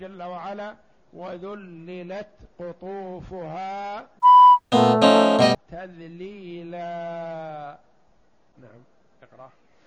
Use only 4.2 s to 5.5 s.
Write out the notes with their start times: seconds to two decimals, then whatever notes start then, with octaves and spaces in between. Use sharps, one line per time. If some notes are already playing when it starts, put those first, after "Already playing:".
4.23 B5
4.72 A#2 A3 B3
5.02 F3 C#4 D#4
5.39 B2 G3 D#5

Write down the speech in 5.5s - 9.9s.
تذليلا. نعم اقرأ.